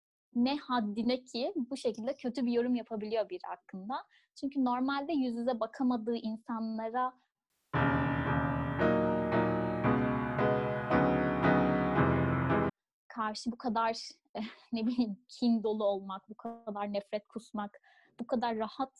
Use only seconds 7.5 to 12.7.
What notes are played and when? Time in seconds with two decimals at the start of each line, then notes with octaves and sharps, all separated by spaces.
7.73 E1 D#2 C#3
8.26 E1 D#2 C#3
8.78 A#2 F#3 A#3 D#4
9.32 A#2 F#3 A#3 D#4
9.84 C#2 B2 G#3 B3
10.36 C#2 B2 G#3 B3
10.90 D2 C#3 F#3 B3 D#4
11.42 D2 C#3 F#3 B3 D#4
11.95 F1 F2 C3 E3 G#3
12.49 C3 E3 G#3